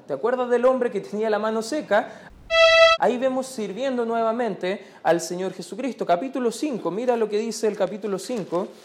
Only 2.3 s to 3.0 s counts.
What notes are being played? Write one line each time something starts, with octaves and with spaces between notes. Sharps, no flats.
E5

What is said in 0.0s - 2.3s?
¿Te acuerdas del hombre que tenía la mano seca?